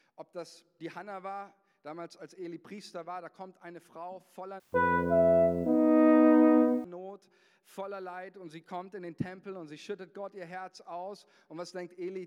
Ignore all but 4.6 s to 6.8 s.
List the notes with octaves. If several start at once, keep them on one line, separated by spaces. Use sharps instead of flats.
F2 B4
E5
B3 D#4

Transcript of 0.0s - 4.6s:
Ob das die Hanna war, damals als Eli Priester war, da kommt eine Frau voller